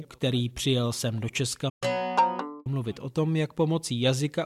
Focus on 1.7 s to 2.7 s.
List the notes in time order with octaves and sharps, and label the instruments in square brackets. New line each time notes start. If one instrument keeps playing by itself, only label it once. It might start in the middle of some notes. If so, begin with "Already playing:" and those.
[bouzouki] F#3 B3
[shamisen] F3 C5 A#5
D3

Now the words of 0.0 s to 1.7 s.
který přijel sem do Česka